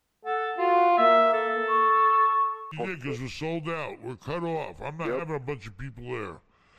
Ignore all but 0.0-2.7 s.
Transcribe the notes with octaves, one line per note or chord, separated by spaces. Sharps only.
A4 F#5
F4 F#4
A#3 E5
A4
C#6